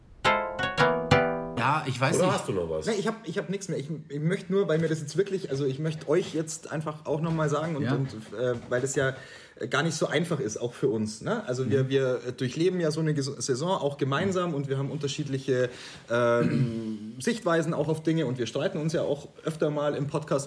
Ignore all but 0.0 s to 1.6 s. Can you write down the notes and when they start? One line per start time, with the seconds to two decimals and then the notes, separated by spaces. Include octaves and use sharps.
0.25 G#3 E4 F4 A4 C5
0.59 F#4 C#5
0.78 E3 A#3 B3 A#4 C#5
1.11 E3 B3 F4 G4 D5